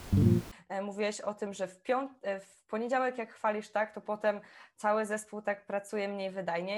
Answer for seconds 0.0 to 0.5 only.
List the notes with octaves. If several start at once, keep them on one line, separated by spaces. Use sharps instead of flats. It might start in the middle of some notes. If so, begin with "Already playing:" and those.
G2 A#2 D3 F3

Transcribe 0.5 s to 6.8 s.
e, mówiłeś o tym, że w, piąt, e, w poniedziałek jak chwalisz, tak, to potem cały zespół tak pracuje mniej wydajnie.